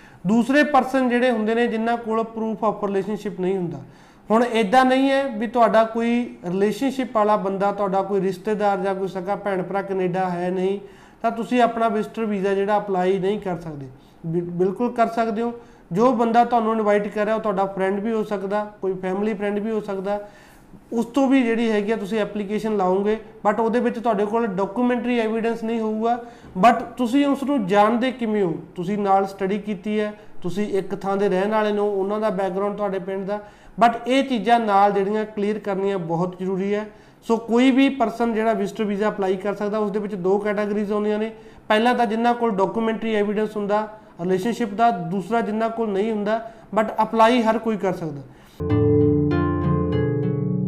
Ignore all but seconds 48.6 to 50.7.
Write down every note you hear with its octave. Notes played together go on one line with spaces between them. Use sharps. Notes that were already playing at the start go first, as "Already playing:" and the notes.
Already playing: F2 D3 F3
A2 D4
G#3
F2 F4
D3 F3 G#3
B2 G#4
F#3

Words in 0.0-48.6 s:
ਦੂਸਰੇ ਪਰਸਨ ਜਿਹੜੇ ਹੁੰਦੇ ਨੇ, ਜਿਨ੍ਹਾਂ ਕੋਲ ਪ੍ਰੂਫ ਆਫ ਰਿਲੇਸ਼ਨਸ਼ਿਪ ਨਹੀਂ ਹੁੰਦਾ ਹੁਣ ਇਦਾਂ ਨਹੀਂ ਹੈ ਵੀ ਤੁਹਾਡਾ ਕੋਈ ਰਿਲੇਸ਼ਨਸ਼ਿਪ ਵਾਲਾ ਬੰਦਾ, ਤੁਹਾਡਾ ਕੋਈ ਰਿਸ਼ਤੇਦਾਰ ਜਾਂ ਕੋਈ ਸਗਾ ਭੈਣ ਭਰਾ ਕੈਨੇਡਾ ਹੈ ਨਹੀਂ, ਤਾਂ ਤੁਸੀਂ ਆਪਣਾ ਵਿਜ਼ਟਰ ਵੀਜ਼ਾ ਜਿਹੜਾ ਅਪਲਾਈ ਨਹੀਂ ਕਰ ਸਕਦੇ। ਬਿਲਕੁਲ ਕਰ ਸਕਦੇ ਹੋ। ਜੋ ਬੰਦਾ ਤੁਹਾਨੂੰ ਇਨਵਾਈਟ ਕਰ ਰਿਹਾ ਉਹ ਤੁਹਾਡਾ ਫਰੈਂਡ ਵੀ ਹੋ ਸਕਦਾ, ਕੋਈ ਫੈਮਿਲੀ ਫਰੈਂਡ ਵੀ ਹੋ ਸਕਦਾ। ਉਸ ਤੋਂ ਵੀ ਜਿਹੜੀ ਹੈਗੀ ਆ ਤੁਸੀਂ ਐਪਲੀਕੇਸ਼ਨ ਲਾਉਂਗੇ ਬਟ ਉਹਦੇ ਵਿੱਚ ਤੁਹਾਡੇ ਕੋਲ ਡਾਕੂਮੈਂਟਰੀ ਐਵੀਡੈਂਸ ਨਹੀਂ ਹੋਊਗਾ ਬਟ ਤੁਸੀਂ ਉਸ ਨੂੰ ਜਾਣਦੇ ਕਿਵੇਂ ਹੋ? ਤੁਸੀਂ ਨਾਲ ਸਟੱਡੀ ਕੀਤੀ ਹੈ, ਤੁਸੀਂ ਇੱਕ ਥਾਂ ਦੇ ਰਹਿਣ ਵਾਲੇ ਨੂੰ ਉਹਨਾਂ ਦਾ ਬੈਕਗ੍ਰਾਉਂਡ ਤੁਹਾਡੇ ਪਿੰਡ ਦਾ ਬਟ ਇਹ ਚੀਜ਼ਾਂ ਨਾਲ ਜਿਹੜੀਆਂ ਕਲੀਅਰ ਕਰਨੀਆਂ ਬਹੁਤ ਜ਼ਰੂਰੀ ਹੈ। ਸੋ ਕੋਈ ਵੀ ਪਰਸਨ ਜਿਹੜਾ ਵਿਜ਼ਟਰ ਵੀਜ਼ਾ ਅਪਲਾਈ ਕਰ ਸਕਦਾ ਉਸ ਦੇ ਵਿੱਚ ਦੋ ਕੈਟਾਗਰੀਜ਼ ਆਉਂਦੀਆਂ ਨੇ। ਪਹਿਲਾ ਤਾਂ ਜਿਨ੍ਹਾਂ ਕੋਲ ਡਾਕੂਮੈਂਟਰੀ ਐਵੀਡੈਂਸ ਹੁੰਦਾ ਰਿਲੇਸ਼ਨਸ਼ਿਪ ਦਾ, ਦੂਸਰਾ ਜਿਨ੍ਹਾਂ ਕੋਲ ਨਹੀਂ ਹੁੰਦਾ ਬਟ ਅਪਲਾਈ ਹਰ ਕੋਈ ਕਰ ਸਕਦਾ।